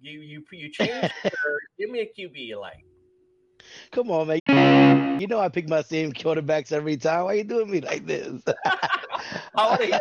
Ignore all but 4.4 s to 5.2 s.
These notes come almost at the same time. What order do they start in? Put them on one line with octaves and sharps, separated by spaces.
C#4 C#3 F4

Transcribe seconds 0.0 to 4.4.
You you you change. Give me a QB you like. Come on, man.